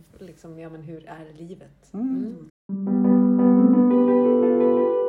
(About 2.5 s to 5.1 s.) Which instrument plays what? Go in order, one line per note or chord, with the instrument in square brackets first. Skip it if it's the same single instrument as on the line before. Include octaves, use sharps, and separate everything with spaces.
[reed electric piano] G3
G3 B3
G3 B3
G3 B3
A3 C4
B3 D4
G4 B4
G4 B4
F4 A4
F4 A4
G4 B4
G4 B4